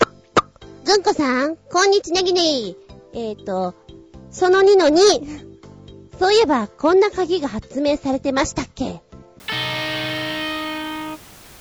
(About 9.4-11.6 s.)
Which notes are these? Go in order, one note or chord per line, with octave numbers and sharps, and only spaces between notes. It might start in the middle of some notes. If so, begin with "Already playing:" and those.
D#4 A4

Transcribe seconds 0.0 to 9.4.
ずんこさん、こんにちねぎねえーと、その2の2。そういえば、こんな鍵が発明されてましたっけ？